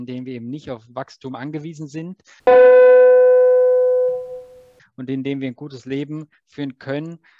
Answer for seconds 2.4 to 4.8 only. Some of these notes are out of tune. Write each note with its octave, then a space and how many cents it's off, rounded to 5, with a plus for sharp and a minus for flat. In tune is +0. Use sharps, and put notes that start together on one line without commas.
B4 +35 F#5 +0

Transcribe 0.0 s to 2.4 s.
in der wir eben nicht auf Wachstum angewiesen sind